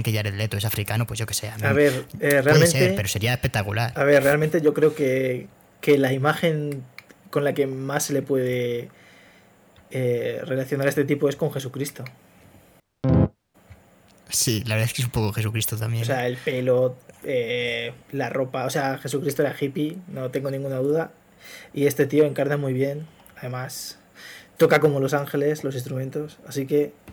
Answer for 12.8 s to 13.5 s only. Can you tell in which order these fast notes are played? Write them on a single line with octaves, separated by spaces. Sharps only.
C3 E2 G#2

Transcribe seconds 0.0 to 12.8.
que Jared Leto es africano, pues yo que sé. A, ver, eh, realmente. pero sería espectacular. A ver, realmente yo creo que, que la imagen con la que más se le puede eh, relacionar a este tipo es con Jesucristo.